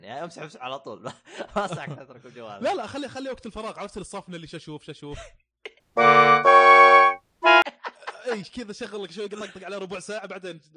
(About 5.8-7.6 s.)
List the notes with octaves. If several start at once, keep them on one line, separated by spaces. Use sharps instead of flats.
A#2 D3 A#3 F#5 D6
F#2 C#5 G5 C#6
E4 F4 A#4 F5 G#5 B5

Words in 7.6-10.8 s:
اي كذا شغل لك شوي طقطق على ربع ساعة بعدين